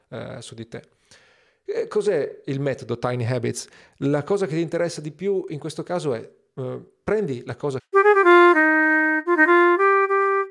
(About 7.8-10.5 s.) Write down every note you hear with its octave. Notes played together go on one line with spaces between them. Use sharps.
G4
G#4
G4
F4
D#4
F4
D#4
F4
G4
G4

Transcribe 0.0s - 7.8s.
eh, su di te. Eh, cos'è il metodo Tiny Habits? La cosa che ti interessa di più in questo caso è uh, prendi la cosa